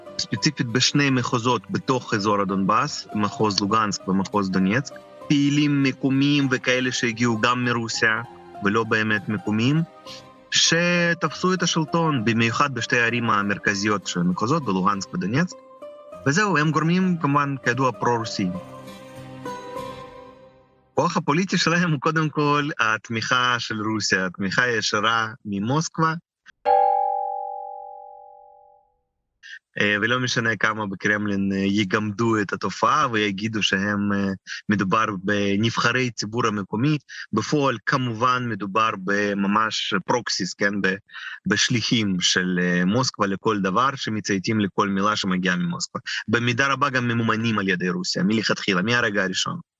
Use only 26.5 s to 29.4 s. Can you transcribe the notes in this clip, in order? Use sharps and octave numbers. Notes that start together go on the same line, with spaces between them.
B4 D5 G5 G#5